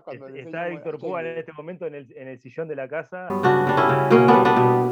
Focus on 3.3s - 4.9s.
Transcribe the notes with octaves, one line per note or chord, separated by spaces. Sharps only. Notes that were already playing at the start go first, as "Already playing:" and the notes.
Already playing: G2 F#3 B3
C#3 D4 F#4
G3 D4
C#4 E4
C#3
B2 A#3 C#4
B3 D4
G3
B3 D4
B2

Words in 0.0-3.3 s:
Cuando Está Víctor Púa en este momento en el, en el sillón de la casa,